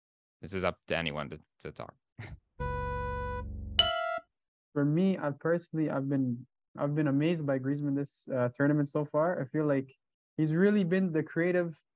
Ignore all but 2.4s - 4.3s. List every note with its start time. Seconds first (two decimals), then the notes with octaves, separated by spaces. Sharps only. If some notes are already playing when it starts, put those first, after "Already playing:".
2.60 F#1 C#2 B4
3.79 E5 F5 F#7